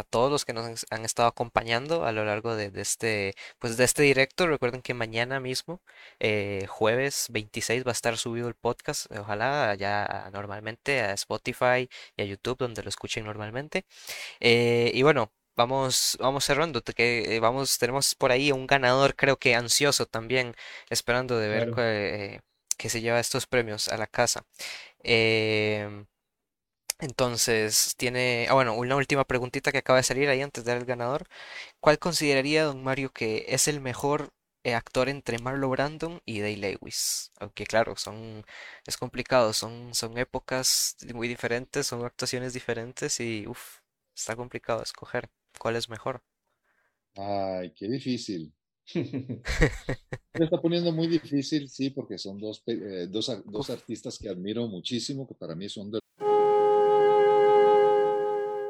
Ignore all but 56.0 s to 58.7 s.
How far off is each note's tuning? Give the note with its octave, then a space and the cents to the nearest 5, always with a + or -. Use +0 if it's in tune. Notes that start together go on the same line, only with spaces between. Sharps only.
G#4 +0 C5 +0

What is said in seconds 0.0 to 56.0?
a todos los que nos han estado acompañando a lo largo de, este, pues de este directo. Recuerden que mañana mismo, eh, jueves 26, va a estar subido el podcast. Ojalá ya normalmente a Spotify y a YouTube, donde lo escuchen normalmente. y bueno, vamos, vamos cerrando, que eh, vamos, tenemos por ahí un ganador, creo que ansioso también, esperando de ver que, se lleva estos premios a la casa. Em, entonces, tiene, ah, bueno, una última preguntita que acaba de salir ahí antes de dar el ganador. ¿Cuál consideraría, don Mario, que es el mejor eh, actor entre Marlon Brandon y Day Lewis? Aunque claro, son, es complicado, son, son épocas muy diferentes, son actuaciones diferentes y, uff, está complicado escoger. ¿Cuál es mejor? Ay, qué difícil. Me está poniendo muy difícil, sí, porque son dos, eh, dos, dos, artistas que admiro muchísimo, que para mí son de